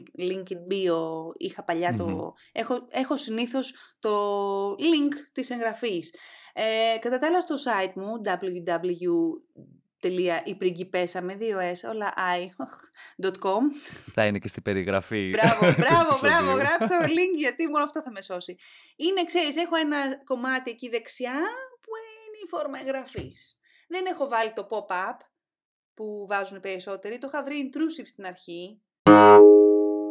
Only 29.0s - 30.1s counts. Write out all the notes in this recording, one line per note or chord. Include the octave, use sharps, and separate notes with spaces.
G#2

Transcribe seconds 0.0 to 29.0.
LinkedIn bio, είχα το... Έχω, έχω συνήθως το link της εγγραφής. Ε, κατά τα άλλα στο site μου, www.ipριγκιπέσα με δύο s, όλα i.com. Θα είναι και στην περιγραφή. Μπράβο, μπράβο, μπράβο, γράψτε το link γιατί μόνο αυτό θα με σώσει. Είναι, ξέρεις, έχω ένα κομμάτι εκεί δεξιά που είναι η φόρμα εγγραφής. Δεν έχω βάλει το pop-up που βάζουν οι περισσότεροι. Το είχα βρει intrusive στην αρχή